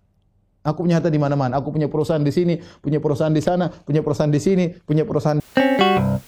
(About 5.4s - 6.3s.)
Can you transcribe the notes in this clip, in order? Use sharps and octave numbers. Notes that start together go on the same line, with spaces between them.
C4 C#4
G3 F#4
C2 G2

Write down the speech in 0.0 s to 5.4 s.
aku punya harta di mana-mana. Aku punya perusahaan di sini, punya perusahaan di sana, punya perusahaan di sini, punya perusahaan